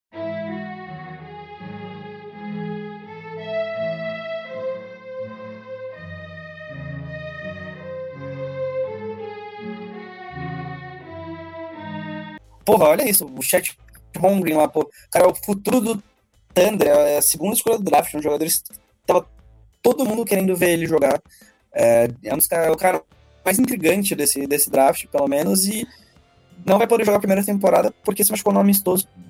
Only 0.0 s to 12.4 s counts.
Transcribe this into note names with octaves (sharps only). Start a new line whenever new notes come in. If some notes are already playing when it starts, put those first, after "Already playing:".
G#2 E3 E4
F#4
E2 D#3 F#3
G#4
G#2 D#3 F#3
G#2 E3 G#4
G#2 E3 A4
E5
A2 E3 E5
A2 F#3 C5
C5
A2 F#3
F#2 E3 D#5
E2 C#3 E3
D#5
F#2 D#3 F#3
C5
F#2 C#3 F#3 C5
G#2 F#3 A4
G#4
A2 F#3
F#4
E2 C#3 E3
F#2 E3 E4
G#2 E3 D#4